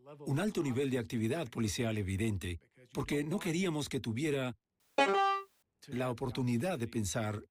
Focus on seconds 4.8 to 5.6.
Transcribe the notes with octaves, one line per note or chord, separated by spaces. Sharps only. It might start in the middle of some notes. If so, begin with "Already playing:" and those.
C#4
G3
G4